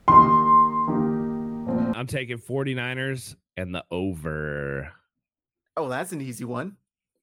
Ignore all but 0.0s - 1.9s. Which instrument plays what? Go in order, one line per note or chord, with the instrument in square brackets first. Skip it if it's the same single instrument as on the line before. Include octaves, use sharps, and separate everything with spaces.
[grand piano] D#3 A#3 D#4 G4 [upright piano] C6
[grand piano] D#3 A#3 D#4 G4
A#2 F3 A3 C4 F4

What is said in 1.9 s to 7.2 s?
I'm taking 49ers and the over. oh, that's an easy one.